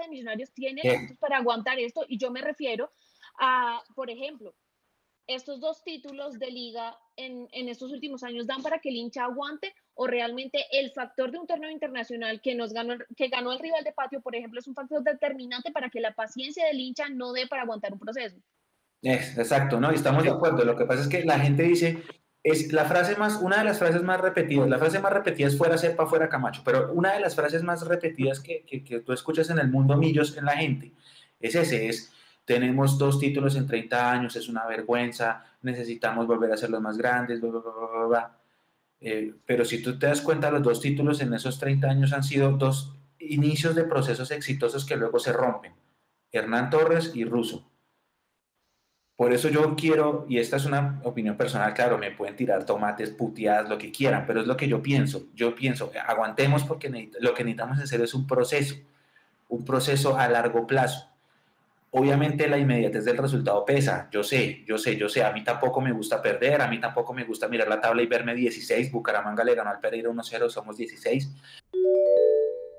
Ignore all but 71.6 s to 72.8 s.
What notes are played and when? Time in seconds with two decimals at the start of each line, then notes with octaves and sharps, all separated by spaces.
71.74 F#4
71.84 D5
71.95 D5
72.06 B4
72.17 A4